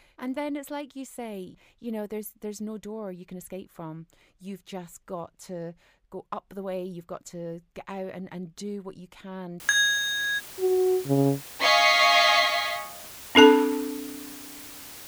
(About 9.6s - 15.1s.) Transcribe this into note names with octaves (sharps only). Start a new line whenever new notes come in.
G#6
F#4
C#3
D#5 F5 G#5 C#6 B6 C7
C4 D4 A4 A5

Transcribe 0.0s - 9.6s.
And then it's like you say, you know, there's there's no door you can escape from. You've just got to go up the way, you've got to get out and, and do what you can